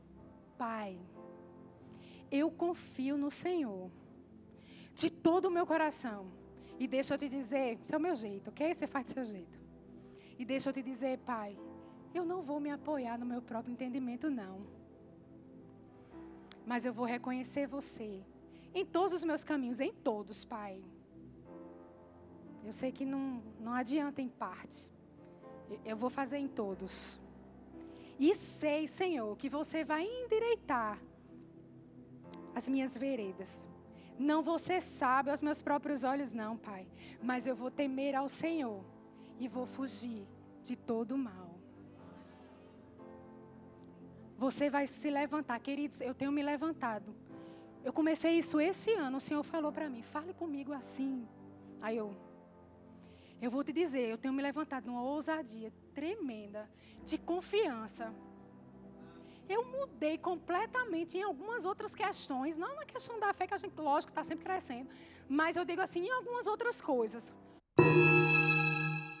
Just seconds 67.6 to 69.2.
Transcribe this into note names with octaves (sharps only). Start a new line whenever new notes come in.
D#3 F4 G#5 E6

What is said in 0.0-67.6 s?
Pai, eu confio no Senhor de todo o meu coração. E deixa eu te dizer, esse é o meu jeito, ok? Você faz do seu jeito. E deixa eu te dizer, Pai, eu não vou me apoiar no meu próprio entendimento, não. Mas eu vou reconhecer você em todos os meus caminhos, em todos, Pai. Eu sei que não, não adianta em parte. Eu vou fazer em todos. E sei, Senhor, que você vai endireitar as minhas veredas. Não ser sábio aos meus próprios olhos, não, Pai. Mas eu vou temer ao Senhor e vou fugir de todo mal. Você vai se levantar, queridos. Eu tenho me levantado. Eu comecei isso esse ano. O Senhor falou para mim: fale comigo assim. Aí eu, eu vou te dizer, eu tenho me levantado numa ousadia tremenda de confiança. Eu mudei completamente em algumas outras questões, não na questão da fé, que a gente, lógico, está sempre crescendo, mas eu digo assim, em algumas outras coisas.